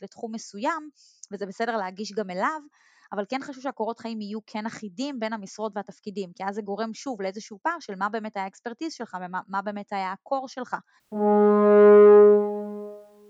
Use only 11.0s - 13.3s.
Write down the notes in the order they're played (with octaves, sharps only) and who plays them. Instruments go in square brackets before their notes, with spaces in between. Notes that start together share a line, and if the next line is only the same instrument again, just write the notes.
[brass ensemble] G#3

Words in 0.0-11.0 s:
לתחום מסוים, וזה בסדר להגיש גם אליו, אבל כן חשוב שהקורות חיים יהיו כן אחידים בין המשרות והתפקידים, כי אז זה גורם שוב לאיזשהו פער של מה באמת היה האקספרטיז שלך, ומה באמת היה הקור שלך,